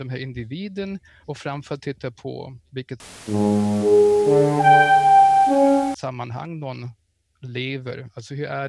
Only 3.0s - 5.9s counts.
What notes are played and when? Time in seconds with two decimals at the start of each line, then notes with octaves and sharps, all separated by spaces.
3.28 G#2
3.82 G#4
4.26 D3
4.59 G5
5.01 G5
5.47 C#4